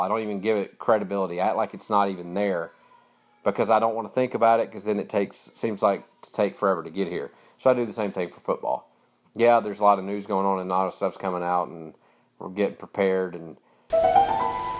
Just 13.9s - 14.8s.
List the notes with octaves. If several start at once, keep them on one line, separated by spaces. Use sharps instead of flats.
E5
F#5
G5
A5
B5